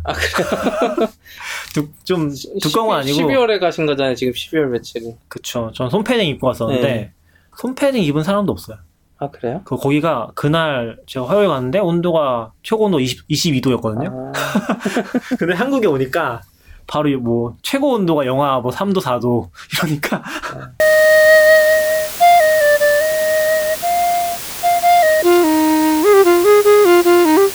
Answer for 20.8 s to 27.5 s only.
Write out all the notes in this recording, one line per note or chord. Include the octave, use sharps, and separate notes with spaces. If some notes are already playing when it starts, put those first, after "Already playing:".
Already playing: D#5
F5
D#5
D5
D5
D#5
F5
F5
F5
D#5
F4
D#4
G#4
G4
F4
G#4
G#4
F4
F4
D#4
G4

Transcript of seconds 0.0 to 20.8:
아, 그래요? 두, 좀 두꺼운 건 아니고 12월에 가신 거잖아요. 지금 12월 며칠이. 그쵸. 전 손패딩 입고 갔었는데 네. 손패딩 입은 사람도 없어요. 아, 그래요? 그 거기가 그날 제가 화요일 갔는데 온도가 최고 온도 20, 22도였거든요. 아, 근데 한국에 오니까 바로 뭐 최고 온도가 영하 뭐 3도 4도 이러니까